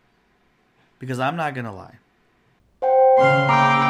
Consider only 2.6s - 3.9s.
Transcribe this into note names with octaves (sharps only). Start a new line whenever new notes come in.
C5 F#5 G5
C#3 F5 C6
A#3 G5 A#5 B5 D6 E6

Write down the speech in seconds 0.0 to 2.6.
Because I'm not going to lie